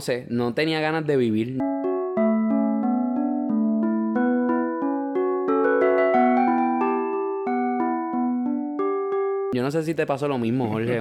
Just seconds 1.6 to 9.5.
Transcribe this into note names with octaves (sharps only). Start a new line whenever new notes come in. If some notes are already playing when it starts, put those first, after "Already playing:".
Already playing: C#4 E5
F#4
A3 E5
C#4
B3
D4
A3
E4
B3 B4
E4
C#4
F#4
C#4 A4
B4
F#4 E5
E5
B3 F#5
G5
E4
G5
G4 A5
G4
B3 F#5
E4
B3
D4
G4
G4